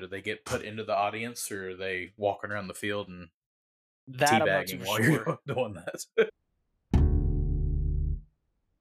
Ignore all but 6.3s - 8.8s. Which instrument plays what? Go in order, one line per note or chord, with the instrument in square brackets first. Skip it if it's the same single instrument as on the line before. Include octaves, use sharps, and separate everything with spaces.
[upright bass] E1 D2